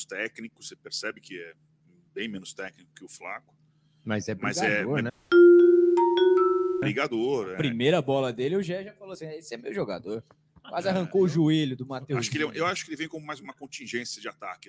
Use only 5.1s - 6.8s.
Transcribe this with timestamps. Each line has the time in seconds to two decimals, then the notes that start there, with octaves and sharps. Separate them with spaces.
5.32 F4
5.59 F#4
5.97 A#5
6.17 F#4
6.37 E6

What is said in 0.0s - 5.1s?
técnico, você percebe que é bem menos técnico que o Flaco. Mas é Mas é, brigador, é né?